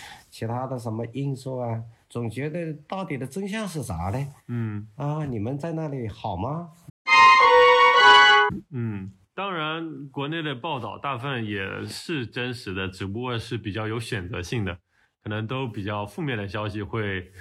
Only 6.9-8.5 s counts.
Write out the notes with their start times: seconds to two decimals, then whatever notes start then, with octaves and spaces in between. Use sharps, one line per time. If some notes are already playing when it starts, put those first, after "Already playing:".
7.08 A#5 C6 D#6 C7
7.41 B4 A#5 C#6
7.95 G#4 B5 C#6 F#6 B6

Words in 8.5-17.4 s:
嗯。当然，国内的报道大部分也是真实的，只不过是比较有选择性的，可能都比较负面的消息会